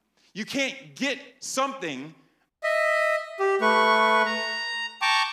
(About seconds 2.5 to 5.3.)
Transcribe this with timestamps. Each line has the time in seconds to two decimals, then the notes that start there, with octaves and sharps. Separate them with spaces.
2.63 D#5 E5
3.40 G4
3.61 A3 B4 C#6
4.26 A#5
5.02 G5 A5 A#5 C#6 D6